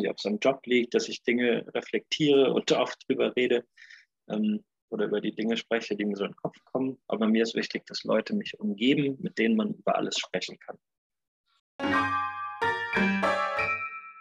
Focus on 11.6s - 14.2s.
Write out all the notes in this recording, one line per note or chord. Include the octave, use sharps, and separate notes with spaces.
G2 C#4
G#5 C6 D6 G6 A#6
A#4 A6 A#6
G3 G6 G#6 A#6 D7
G#4 C#5 D5 E5 G5
E6 A#6 D7 D#7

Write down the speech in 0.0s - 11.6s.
nicht, ob es am Job liegt, dass ich Dinge reflektiere und oft drüber rede ähm, oder über die Dinge spreche, die mir so in den Kopf kommen. Aber mir ist wichtig, dass Leute mich umgeben, mit denen man über alles sprechen kann.